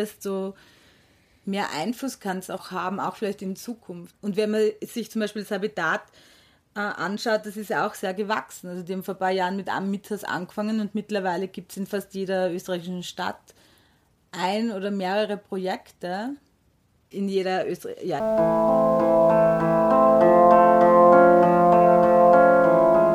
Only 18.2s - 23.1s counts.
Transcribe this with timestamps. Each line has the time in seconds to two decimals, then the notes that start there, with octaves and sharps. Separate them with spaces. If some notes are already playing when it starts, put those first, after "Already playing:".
Already playing: A3
18.38 E3
18.68 C4
18.99 E3
19.30 A3
19.60 E3
19.90 C4
20.21 F3
20.51 A3
20.81 F3
21.12 C#4
21.43 F3
21.72 A3
22.03 F3
22.33 C#4
22.64 E3
22.94 G#3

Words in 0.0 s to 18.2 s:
desto mehr Einfluss kann es auch haben, auch vielleicht in Zukunft. Und wenn man sich zum Beispiel das Habitat äh, anschaut, das ist ja auch sehr gewachsen. Also die haben vor ein paar Jahren mit einem Miethaus angefangen und mittlerweile gibt es in fast jeder österreichischen Stadt ein oder mehrere Projekte. In jeder Öster ja,